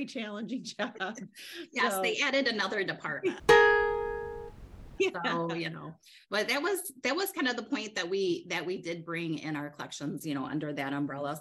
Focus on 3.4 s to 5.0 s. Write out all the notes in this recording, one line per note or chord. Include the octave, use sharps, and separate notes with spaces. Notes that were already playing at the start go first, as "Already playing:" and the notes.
G#4 A#4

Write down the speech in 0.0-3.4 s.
challenging job. yes, so, they added another department.